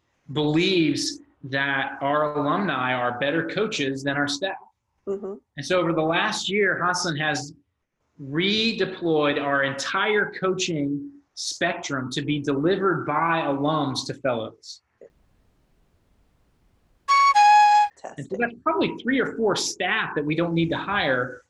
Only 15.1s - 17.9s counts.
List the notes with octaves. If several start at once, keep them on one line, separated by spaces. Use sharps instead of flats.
C#6
G#5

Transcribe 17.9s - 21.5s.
And so that's probably three or four staff that we don't need to hire.